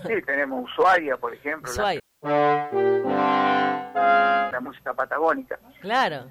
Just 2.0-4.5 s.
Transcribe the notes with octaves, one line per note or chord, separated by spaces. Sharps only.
D3
A#2 G4
G2 D3 C4
C#2 C4 G#4 F5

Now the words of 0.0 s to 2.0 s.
Sí, tenemos Ushuaia, por ejemplo, la- Ushuaia.